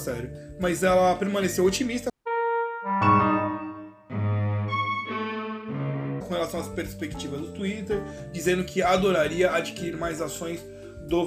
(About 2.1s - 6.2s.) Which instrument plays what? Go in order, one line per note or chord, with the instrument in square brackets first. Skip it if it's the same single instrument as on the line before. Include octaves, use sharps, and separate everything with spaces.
[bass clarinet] A#4
G3
[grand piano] G#2 C#6 E7
D#4
[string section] G#2
C#6
A3
C#2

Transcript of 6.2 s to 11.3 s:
com relação às perspectivas do Twitter, dizendo que adoraria adquirir mais ações do